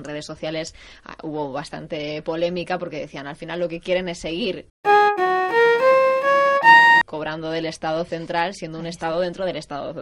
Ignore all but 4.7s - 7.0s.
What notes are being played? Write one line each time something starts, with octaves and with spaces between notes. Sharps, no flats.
G#4
F#4
A#4
C5
C#5
A#5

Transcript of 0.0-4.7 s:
redes sociales ah, hubo bastante polémica porque decían al final lo que quieren es seguir